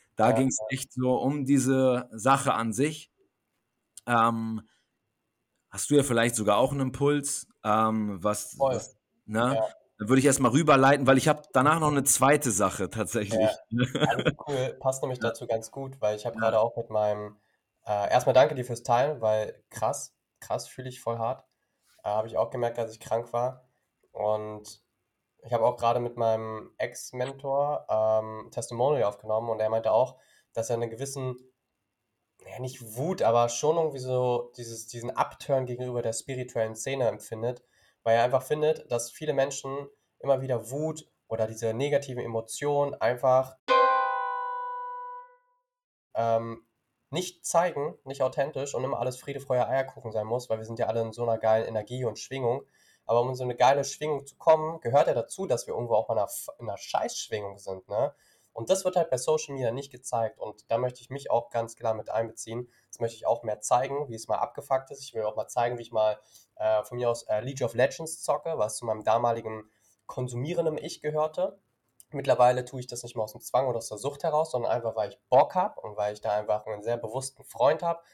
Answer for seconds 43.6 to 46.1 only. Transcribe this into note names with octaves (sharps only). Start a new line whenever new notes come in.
B4 C5 D#5 G5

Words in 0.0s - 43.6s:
da ja, ging es echt so um diese Sache an sich. Ähm, hast du ja vielleicht sogar auch einen Impuls, ähm, was, was ne? Ja. Dann würde ich erstmal rüberleiten, weil ich habe danach noch eine zweite Sache tatsächlich. Ja, also cool, passt nämlich dazu ganz gut, weil ich habe gerade auch mit meinem äh, erstmal danke dir fürs Teilen, weil krass, krass fühle ich voll hart. Äh, habe ich auch gemerkt, als ich krank war. Und ich habe auch gerade mit meinem Ex-Mentor ähm, Testimonial aufgenommen und er meinte auch, dass er einen gewissen, ja nicht Wut, aber schon irgendwie so dieses, diesen Upturn gegenüber der spirituellen Szene empfindet, weil er einfach findet, dass viele Menschen immer wieder Wut oder diese negativen Emotionen einfach